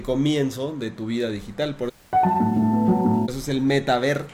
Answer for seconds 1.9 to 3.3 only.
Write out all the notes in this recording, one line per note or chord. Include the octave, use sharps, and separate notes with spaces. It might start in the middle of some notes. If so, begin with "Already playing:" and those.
F#5
F#3 A5
A2
A2
B3
F#3
A2